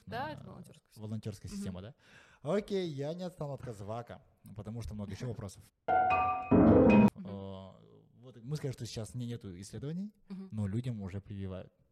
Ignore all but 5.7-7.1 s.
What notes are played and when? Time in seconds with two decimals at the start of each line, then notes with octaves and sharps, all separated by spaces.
5.88 F5 F#5
6.10 D6 D#7
6.51 B1 F2 A2 C#3
6.71 C4 B4
6.86 C2 G#2 D#7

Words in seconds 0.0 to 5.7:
Да, на- это система. волонтёрская Мгм. система, да? Окей, я не отстал от Казвака, потому что много еще вопросов.